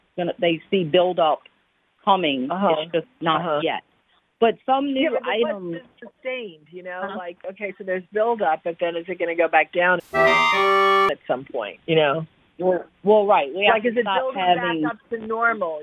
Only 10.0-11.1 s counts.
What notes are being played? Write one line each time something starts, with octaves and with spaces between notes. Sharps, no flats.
E2 G4 E5
A#5 C6 D6 D#6
G3 D5 C#6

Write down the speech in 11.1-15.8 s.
at some point? You know, Well, well, right. We like is it building having. back up to normal?